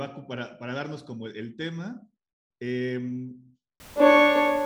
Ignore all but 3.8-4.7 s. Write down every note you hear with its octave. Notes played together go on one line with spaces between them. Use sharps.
D4 C#5